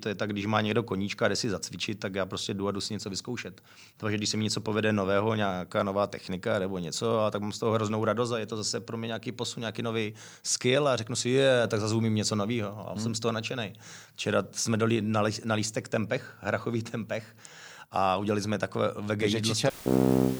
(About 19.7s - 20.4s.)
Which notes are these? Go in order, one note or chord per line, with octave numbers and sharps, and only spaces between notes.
C2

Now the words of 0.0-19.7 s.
To je tak, když má někdo koníčka, jde si zacvičit, tak já prostě jdu a jdu si něco vyzkoušet. Takže když se mi něco povede nového, nějaká nová technika nebo něco, a tak mám z toho hroznou radost a je to zase pro mě nějaký posun, nějaký nový skill a řeknu si, je, tak zase umím něco nového a hmm. jsem z toho nadšený. Včera jsme dali na, li, na lístek tempech, hrachový tempech, a udělali jsme takové vege jídlo.